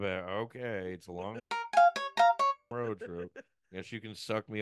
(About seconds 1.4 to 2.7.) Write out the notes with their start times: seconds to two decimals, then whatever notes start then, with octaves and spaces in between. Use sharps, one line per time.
1.51 A#4
1.73 F5 G#5
1.96 C#5
2.17 F5 A#5
2.39 C#5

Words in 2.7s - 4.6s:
road trip. Guess you can suck me